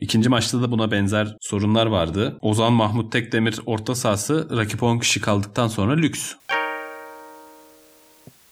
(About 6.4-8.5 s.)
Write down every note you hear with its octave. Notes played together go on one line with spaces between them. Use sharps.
D#4 A#4 C#5 G5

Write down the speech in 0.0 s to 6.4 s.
İkinci maçta da buna benzer sorunlar vardı. Ozan Mahmut Tekdemir orta sahası rakip 10 kişi kaldıktan sonra lüks.